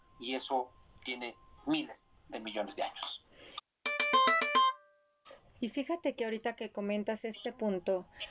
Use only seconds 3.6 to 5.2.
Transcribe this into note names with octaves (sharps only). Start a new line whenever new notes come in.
D5
D5
C5
E5
D5
C5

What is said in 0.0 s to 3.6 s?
y eso tiene miles de millones de años.